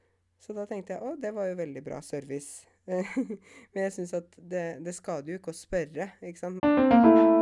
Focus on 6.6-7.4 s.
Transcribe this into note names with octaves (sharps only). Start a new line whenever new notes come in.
D4
C4
A#3
A3 E4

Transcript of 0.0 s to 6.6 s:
Så da tenkte jeg å, det var jo veldig bra service. Men jeg syns at det, det skader jo ikke å spørre, ikke sant.